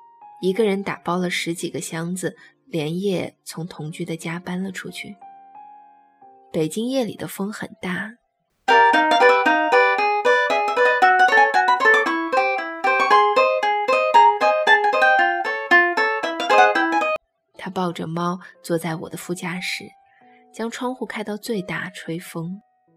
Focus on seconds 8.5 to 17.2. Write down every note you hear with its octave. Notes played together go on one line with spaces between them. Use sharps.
G4 A#4 D5 F5
D#4 F5
F5
G4 B4 D5
E5
D#4 F5
G4 B4 D5
G#4
B4 D5
G#4 E5
E5
B4 D5
D#5
F#4 E5
F#5
A4 C#5
G#5
F#4 G#5
B5
A4 C#5 C6
D6
E4 C#6
G4 C5
E4
G4 C5
C#6
G#4 C6
C5 D#5
G#4
C5 D#5
G#4 A#5
C5 D#5 G#5
G#4 A5
G#5
C5 D#5
G5
F4
A4 C#5
F4
A4 C#5
E4 E5
F5
G#4 C5 D#5
F#5
E4 G5
G#5
D#5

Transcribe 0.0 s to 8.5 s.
一个人打包了十几个箱子，连夜从同居的家搬了出去。北京夜里的风很大，